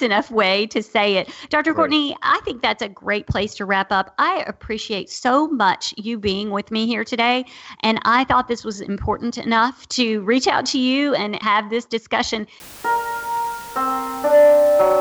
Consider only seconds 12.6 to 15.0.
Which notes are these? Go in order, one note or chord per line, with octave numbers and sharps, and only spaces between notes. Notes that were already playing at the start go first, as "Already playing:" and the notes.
A#4
C4
D4
F#3